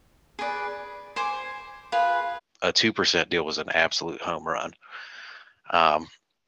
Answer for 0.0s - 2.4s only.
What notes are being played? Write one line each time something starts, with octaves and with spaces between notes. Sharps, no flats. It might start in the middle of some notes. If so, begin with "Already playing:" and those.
G#4 B4 D5
C5 G#5 D6
F4 G#4 B4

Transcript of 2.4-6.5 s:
a two percent deal was an absolute home run. Um,